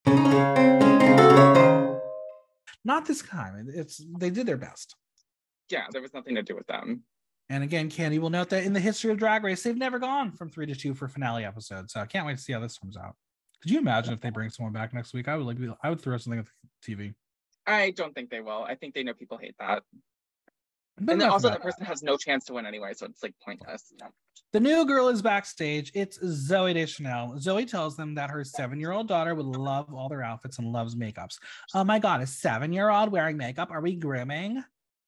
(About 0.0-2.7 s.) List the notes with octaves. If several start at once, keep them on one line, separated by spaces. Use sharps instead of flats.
C#3 C#4
D#4
C#4
C#3
C4
G#3 C#4
C4 D#4
C#3
F#4 A4
C#3
C#5 E5
D#3 C5 D#5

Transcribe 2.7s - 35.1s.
Not this time. It's they did their best. Yeah, there was nothing to do with them. And again, Kandy will note that in the history of Drag Race, they've never gone from three to two for finale episodes. So I can't wait to see how this comes out. Could you imagine if they bring someone back next week? I would like. be, I would throw something at the TV. I don't think they will. I think they know people hate that. But and then also, that person has no chance to win anyway, so it's like pointless. The new girl is backstage. It's Zooey Deschanel. Zooey tells them that her seven-year-old daughter would love all their outfits and loves makeups. Oh my god, a seven-year-old wearing makeup? Are we grooming?